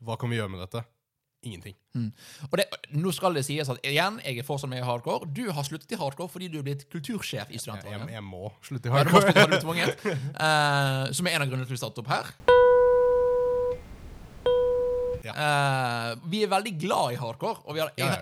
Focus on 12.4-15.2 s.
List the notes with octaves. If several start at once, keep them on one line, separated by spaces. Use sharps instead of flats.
B4
B4